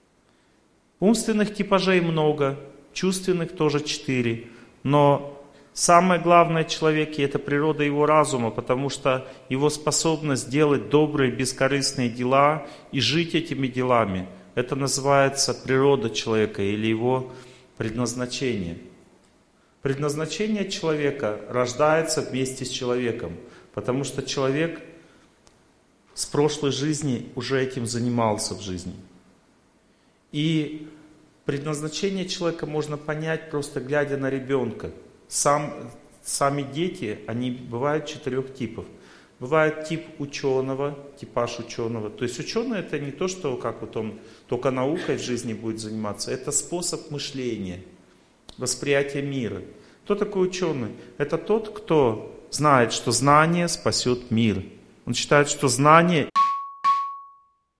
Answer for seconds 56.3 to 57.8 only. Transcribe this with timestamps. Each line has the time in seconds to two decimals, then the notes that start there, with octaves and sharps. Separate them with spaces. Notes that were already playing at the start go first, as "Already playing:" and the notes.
56.36 C#6
56.84 C#6